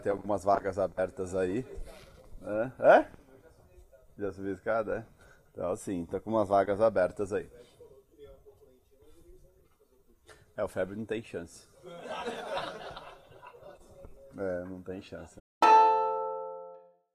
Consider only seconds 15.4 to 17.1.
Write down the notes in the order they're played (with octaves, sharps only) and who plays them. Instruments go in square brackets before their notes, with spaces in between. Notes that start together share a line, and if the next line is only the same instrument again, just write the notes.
[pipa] F3 A4